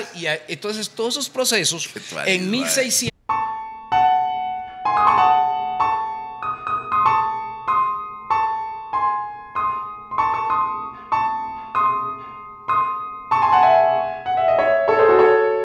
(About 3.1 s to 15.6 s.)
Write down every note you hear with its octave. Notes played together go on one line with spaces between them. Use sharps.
A5 C#6
F#5 A5
G#5 C6
C6 D#6
A5 C#6
F#5 A5
A5 C#6
D#6
D#6
C6 D#6
A5 C#6
C6 D#6
A5 C#6
G#5 C6
C6 D#6
C6
A5 C#6
A5 C#6
C6 D#6
A5 C#6
C6 D#6
C6 D#6
A5 C#6
G#5 C6
F#5 A5
E5 G#5
F#5
E5
D#5
C#5 E5
A4 C#5
G#4 C5
F#4 A4
A4 C#5